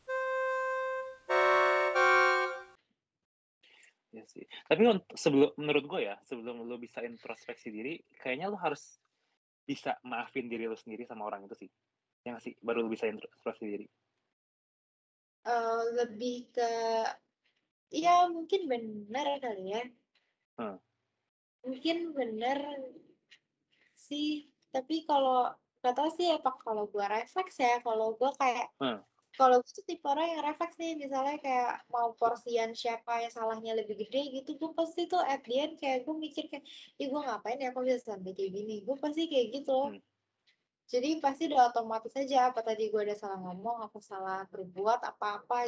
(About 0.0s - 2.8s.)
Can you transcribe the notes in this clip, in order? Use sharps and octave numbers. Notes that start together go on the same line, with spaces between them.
C5
F#4 C5 D5 E5 A#5 C#6
F#4 C5 G5 C#6 D6 F6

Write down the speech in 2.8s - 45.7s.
Iya sih. Tapi sebelum menurut gue ya, sebelum lo bisa introspeksi diri, kayaknya lo harus bisa maafin diri lo sendiri sama orang itu sih. Ya nggak sih? Baru lo bisa introspeksi diri. Eh, lebih ke ya mungkin benar kali ya Hmm. mungkin benar sih tapi kalau nggak tahu sih apa kalau gua refleks ya kalau gua kayak Hmm. Kalau gue tuh tipe orang yang refleks nih misalnya kayak mau porsian siapa yang salahnya lebih gede gitu gue pasti tuh at the end kayak gue mikir kayak ih gue ngapain ya kok bisa sampai kayak gini? Gue pasti kayak gitu loh. Hmm. jadi pasti udah otomatis aja apa tadi gue ada salah ngomong apa salah berbuat apa-apa